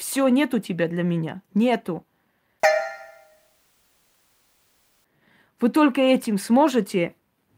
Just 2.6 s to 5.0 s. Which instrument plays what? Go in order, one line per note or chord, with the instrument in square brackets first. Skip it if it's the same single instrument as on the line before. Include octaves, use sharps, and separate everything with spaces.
[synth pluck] D#5 E5 G5 F6 A6 C7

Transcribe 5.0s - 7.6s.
Вы только этим сможете